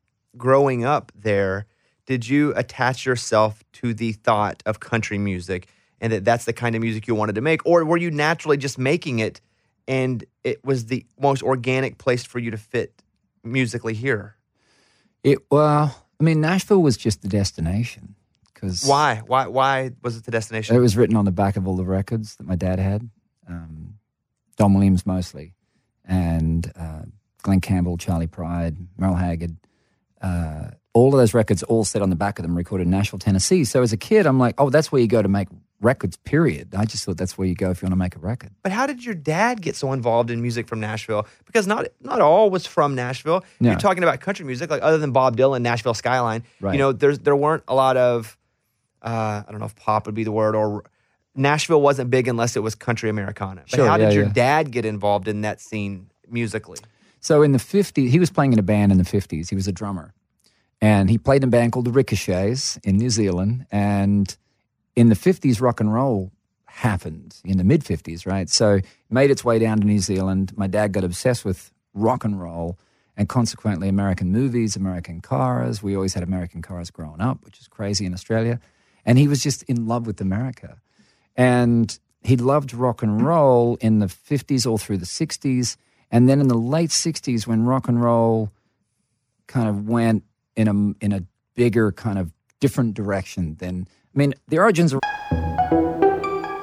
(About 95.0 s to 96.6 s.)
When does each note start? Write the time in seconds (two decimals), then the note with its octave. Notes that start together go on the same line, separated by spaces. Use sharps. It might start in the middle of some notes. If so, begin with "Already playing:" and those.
95.03 G#5
95.31 E2
95.58 F#5
95.72 E3
96.02 G4
96.24 D6
96.44 G#5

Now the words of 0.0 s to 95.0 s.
growing up there did you attach yourself to the thought of country music and that that's the kind of music you wanted to make? Or were you naturally just making it and it was the most organic place for you to fit musically here? It well, I mean, Nashville was just the destination because Why? Why? Why was it the destination? it was written on the back of all the records that my dad had, um, Don Williams mostly, and uh, Glen Campbell, Charley Pride, Merle Haggard. Uh, all of those records all said on the back of them recorded in Nashville, Tennessee. So as a kid, I'm like, oh, that's where you go to make records. Period. I just thought that's where you go if you want to make a record. But how did your dad get so involved in music from Nashville? Because not not all was from Nashville. No. You're talking about country music, like other than Bob Dylan, Nashville Skyline. Right. You know, there's there weren't a lot of uh, I don't know if pop would be the word, or Nashville wasn't big unless it was country Americana. But Sure, how yeah, did your yeah. dad get involved in that scene musically? So in the 50s, he was playing in a band in the 50s. He was a drummer. And he played in a band called the Ricochets in New Zealand. And in the 50s, rock and roll happened in the mid 50s, right? So made its way down to New Zealand. My dad got obsessed with rock and roll and consequently American movies, American cars. We always had American cars growing up, which is crazy in Australia. And he was just in love with America. And he loved rock and roll in the 50s all through the 60s. And then in the late 60s, when rock and roll kind of went in a, in a bigger, kind of different direction than, I mean, the origins of